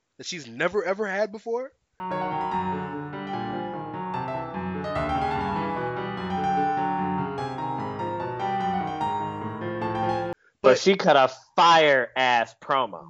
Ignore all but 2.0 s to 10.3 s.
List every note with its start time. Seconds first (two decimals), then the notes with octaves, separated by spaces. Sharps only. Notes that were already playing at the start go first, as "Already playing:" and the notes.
Already playing: F#3
2.11 D#3 C#5
2.21 F#5
2.31 F#3 G5
2.41 B5
2.51 F#2 A#5
2.72 D3
2.93 D3
3.13 G3
3.27 G5
3.33 A#2 G#5
3.53 F3
3.74 D#3
3.94 F#3
4.14 C3 A5
4.28 E5
4.35 E3
4.54 F#2
4.75 D3
4.84 D#5
4.95 D#2 E5
5.09 G5
5.15 C#3
5.22 G#5
5.31 A5
5.35 G2
5.41 G#5
5.56 E3
5.76 B2
5.96 G3
6.17 F#2 G#5
6.30 G5
6.37 D3
6.44 G5
6.57 D3
6.77 F#3
6.98 F#2
7.18 C#3
7.38 C3 G#5
7.58 D#3 A#5
7.78 G#2 B5
7.99 F3 A#5
8.20 B2 A5
8.40 G3 G5
8.60 F#2 G5
8.74 F#5
8.80 D#3
8.87 G5
9.01 G#2 A#5
9.20 D#3
9.41 A2
9.61 F3
9.81 A2 A5
9.95 G5
10.03 F3
10.09 G#5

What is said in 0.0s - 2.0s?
that she's never ever had before.